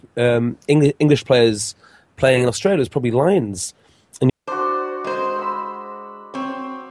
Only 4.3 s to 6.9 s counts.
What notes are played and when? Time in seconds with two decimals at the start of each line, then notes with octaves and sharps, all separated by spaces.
4.47 D4 F#4 C5
5.04 G#3 C5
5.39 B5 E6
6.34 C4 C#5